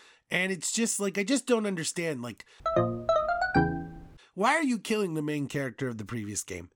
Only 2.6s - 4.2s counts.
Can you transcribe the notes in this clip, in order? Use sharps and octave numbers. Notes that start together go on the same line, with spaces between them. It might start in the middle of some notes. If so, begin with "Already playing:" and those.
E5
A#2 F3 D#5
E5
D#5
F5
F#5
E2 C#3 E3 G5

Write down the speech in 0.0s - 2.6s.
And it's just like i just don't understand like